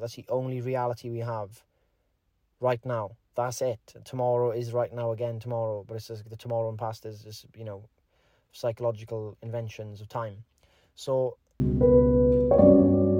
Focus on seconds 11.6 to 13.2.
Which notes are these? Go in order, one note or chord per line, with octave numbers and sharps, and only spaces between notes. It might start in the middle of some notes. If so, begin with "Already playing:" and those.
Already playing: C#2 B2 G3
B4
C#5
G2 F#3 C#4 D5